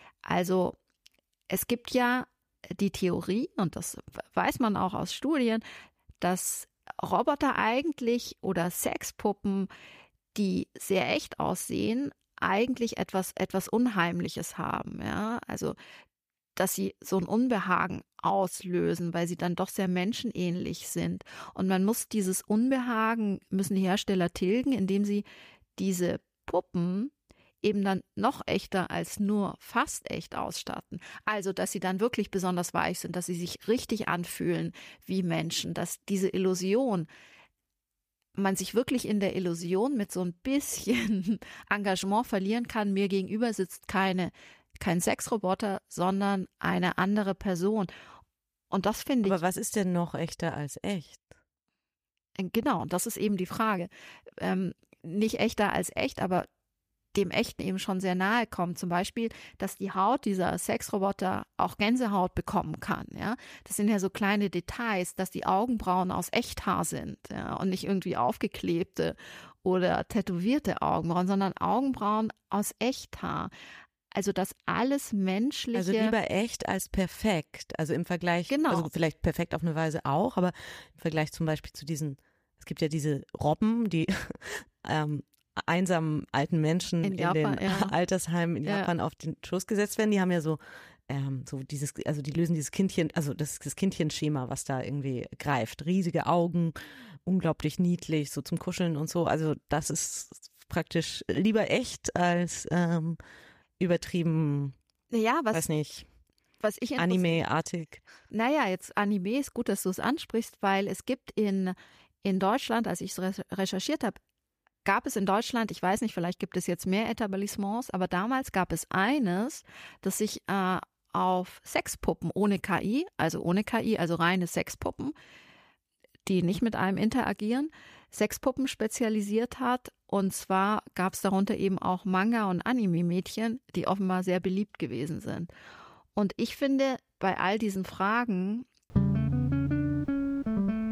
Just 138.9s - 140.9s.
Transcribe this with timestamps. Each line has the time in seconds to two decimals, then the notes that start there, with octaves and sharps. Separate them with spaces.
138.95 E2 C#3 G3
139.15 A3
139.32 B3
139.52 C#4
139.71 D4
140.08 C#4
140.46 A3
140.57 G3
140.68 A3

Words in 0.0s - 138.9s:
also es gibt ja die Theorie, und das weiß man auch aus Studien, dass Roboter eigentlich oder Sexpuppen, die sehr echt aussehen, eigentlich etwas, etwas Unheimliches haben, ja. Also, dass sie so ein Unbehagen auslösen, weil sie dann doch sehr menschenähnlich sind. Und man muss dieses Unbehagen, müssen die Hersteller tilgen, indem sie diese Puppen eben dann noch echter als nur fast echt ausstatten. Also, dass sie dann wirklich besonders weich sind, dass sie sich richtig anfühlen wie Menschen, dass diese Illusion, man sich wirklich in der Illusion mit so ein bisschen Engagement verlieren kann. Mir gegenüber sitzt keine, kein Sexroboter, sondern eine andere Person. Und das finde ich. Aber was ist denn noch echter als echt? Äh, genau, das ist eben die Frage. Ähm, nicht echter als echt, aber dem Echten eben schon sehr nahe kommt. Zum Beispiel, dass die Haut dieser Sexroboter auch Gänsehaut bekommen kann. Ja, das sind ja so kleine Details, dass die Augenbrauen aus Echthaar sind ja, und nicht irgendwie aufgeklebte oder tätowierte Augenbrauen, sondern Augenbrauen aus Echthaar. Also dass alles menschliche. Also lieber echt als perfekt. Also im Vergleich, Genau. also vielleicht perfekt auf eine Weise auch, aber im Vergleich zum Beispiel zu diesen, es gibt ja diese Robben, die ähm, einsamen alten Menschen In in, Japan, den ja. Altersheimen in Ja. Japan auf den Schoß gesetzt werden. Die haben ja so ähm, so dieses, also die lösen dieses Kindchen, also das, das Kindchenschema, was da irgendwie greift. Riesige Augen, unglaublich niedlich, so zum Kuscheln und so. Also das ist praktisch lieber echt als ähm, übertrieben, ja, was, weiß nicht, was ich Anime-artig. Naja, jetzt Anime ist gut, dass du es ansprichst, weil es gibt in, in Deutschland, als ich es re- recherchiert habe, gab es in Deutschland, ich weiß nicht, vielleicht gibt es jetzt mehr Etablissements, aber damals gab es eines, das sich äh, auf Sexpuppen ohne KI, also ohne KI, also reine Sexpuppen, die nicht mit einem interagieren, Sexpuppen spezialisiert hat. Und zwar gab es darunter eben auch Manga- und Anime-Mädchen, die offenbar sehr beliebt gewesen sind. Und ich finde bei all diesen Fragen